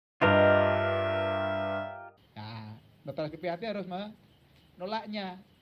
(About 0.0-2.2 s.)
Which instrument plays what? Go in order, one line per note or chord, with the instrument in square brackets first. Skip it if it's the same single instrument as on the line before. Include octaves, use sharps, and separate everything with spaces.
[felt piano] G2 B4 F6 [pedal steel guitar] F4 G4 A#4 [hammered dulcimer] D#5 [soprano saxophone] E5